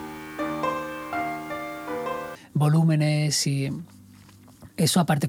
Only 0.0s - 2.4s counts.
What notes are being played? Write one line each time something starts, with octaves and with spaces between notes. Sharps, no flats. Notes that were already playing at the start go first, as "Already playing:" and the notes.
Already playing: D#2 D#3
D#2 D#3 D5
C5
D#2 D#3 F5
D5
D#2 D#3 B4
C5